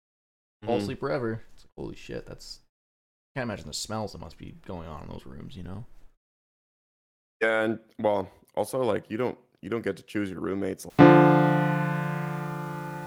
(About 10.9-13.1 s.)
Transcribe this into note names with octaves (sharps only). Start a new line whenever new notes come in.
D3 F3